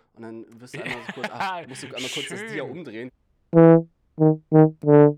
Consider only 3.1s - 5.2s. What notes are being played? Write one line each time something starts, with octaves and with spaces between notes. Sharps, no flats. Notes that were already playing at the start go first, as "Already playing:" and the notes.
E3
D#3
D#3
D3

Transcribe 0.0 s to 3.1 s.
Und dann wirst du einmal so kurz, ach, musst du einmal kurz das Dia umdrehen,